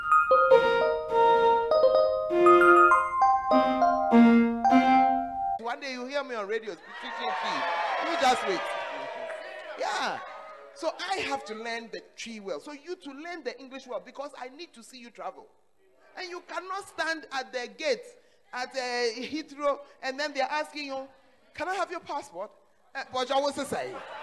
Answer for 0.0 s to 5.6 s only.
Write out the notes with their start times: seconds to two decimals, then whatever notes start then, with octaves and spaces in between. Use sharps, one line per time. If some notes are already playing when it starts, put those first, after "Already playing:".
Already playing: D#6 F6
0.12 D#6
0.31 C5
0.51 A#4 C5
0.81 D#5
1.11 A#4
1.71 D#5
1.83 C5
1.95 D#5
2.32 F4
2.46 D#6
2.61 F6
2.76 D#6
2.91 C6
3.22 G5
3.51 C4 D#5
3.82 F5
4.12 A#3
4.65 G5
4.71 C4 F5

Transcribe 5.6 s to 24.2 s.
One day you hear me on radio Twi. You just wait. Yeah. So I have to learn the Twi well. So you to learn the English well because I need to see you travel. And you cannot stand at the gate at uh, Heathrow and then they're asking you, "Can I have your passport?" Uh, but was to say,